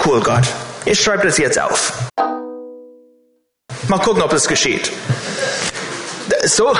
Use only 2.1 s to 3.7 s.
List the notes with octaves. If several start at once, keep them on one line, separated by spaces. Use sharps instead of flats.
B3 D#4 G5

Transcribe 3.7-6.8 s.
Mal gucken, ob es geschieht. So,